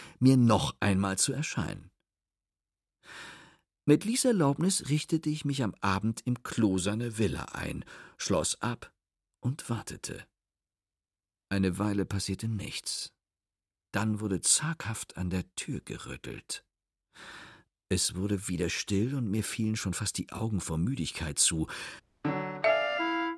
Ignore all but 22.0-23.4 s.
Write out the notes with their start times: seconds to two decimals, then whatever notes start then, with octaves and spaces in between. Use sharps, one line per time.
22.25 D3 F#3
22.64 A4 D5 E5 F5 G#5
22.99 E4